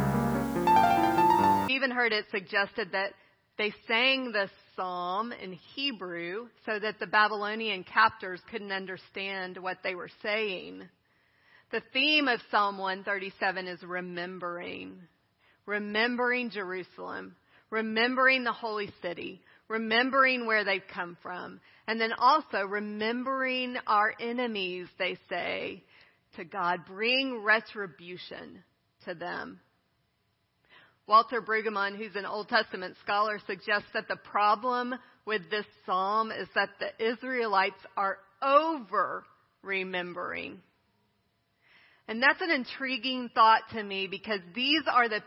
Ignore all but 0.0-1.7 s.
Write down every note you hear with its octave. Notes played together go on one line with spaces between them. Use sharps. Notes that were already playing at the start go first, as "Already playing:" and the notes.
Already playing: C#2 C#3 G3
A#3
C#4
F3
A5
A#2 G5
F5
G5
E4
G5
F3 A5
A#5
G2
A5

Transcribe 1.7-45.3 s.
even heard it suggested that they sang this psalm in Hebrew so that the Babylonian captors couldn't understand what they were saying. The theme of Psalm 137 is remembering. Remembering Jerusalem. Remembering the holy city. Remembering where they've come from. And then also remembering our enemies, they say, to God. Bring retribution to them. Walter Brueggemann, who's an Old Testament scholar, suggests that the problem with this psalm is that the Israelites are over remembering. And that's an intriguing thought to me because these are the